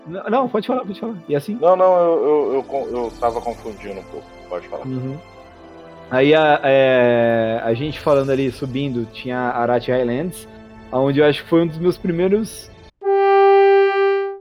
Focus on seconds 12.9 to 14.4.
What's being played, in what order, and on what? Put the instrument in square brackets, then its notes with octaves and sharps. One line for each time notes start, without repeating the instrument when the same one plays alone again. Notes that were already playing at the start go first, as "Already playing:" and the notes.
[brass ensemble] G4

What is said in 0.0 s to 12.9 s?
Não, não, pode falar, pode falar. E assim? Não, não, eu, eu, eu, eu tava confundindo um pouco. Pode falar. Uhum. Aí a, é, a gente falando ali, subindo, tinha Arate Highlands onde eu acho que foi um dos meus primeiros